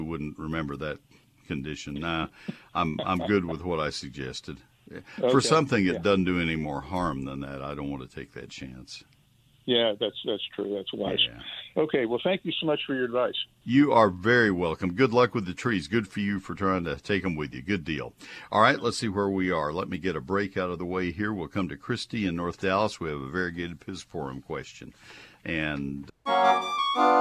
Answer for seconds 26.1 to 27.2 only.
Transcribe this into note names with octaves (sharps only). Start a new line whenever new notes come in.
F#3 A#3 C#4 C#6
D6
D6
C#6
B3 D4 F4 D6